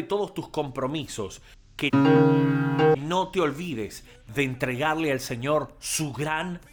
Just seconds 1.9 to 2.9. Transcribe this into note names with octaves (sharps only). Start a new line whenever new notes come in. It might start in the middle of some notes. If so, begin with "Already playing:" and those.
C#3
D#3
C#3
D#3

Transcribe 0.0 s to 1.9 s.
todos tus compromisos, que